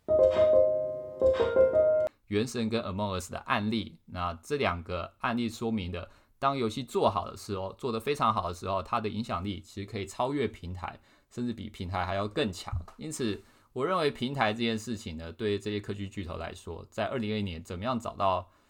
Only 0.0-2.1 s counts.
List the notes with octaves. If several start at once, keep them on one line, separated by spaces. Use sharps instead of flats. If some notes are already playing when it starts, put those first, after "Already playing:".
D#5
C5
D#5
C5
C5
A#4
C5
D#5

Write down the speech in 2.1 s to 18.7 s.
《原神》跟《Among Us》的案例，那这两个案例说明的，当游戏做好的时候，做得非常好的时候，它的影响力其实可以超越平台，甚至比平台还要更强。因此，我认为平台这件事情呢，对这些科技巨头来说，在二零二一年，怎么样找到